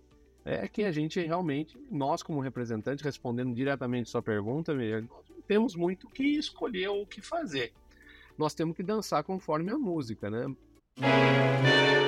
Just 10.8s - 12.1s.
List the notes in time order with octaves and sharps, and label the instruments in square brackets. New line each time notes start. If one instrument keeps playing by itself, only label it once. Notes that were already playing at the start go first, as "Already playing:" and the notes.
[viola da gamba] C3 [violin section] A#3 C#4 E4 G#4 B4
[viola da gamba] C#3 [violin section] D#4 F#4 A4 D5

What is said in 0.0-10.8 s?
é que a gente realmente, nós como representante, respondendo diretamente sua pergunta, nós temos muito que escolher o que fazer. Nós temos que dançar conforme a música, né?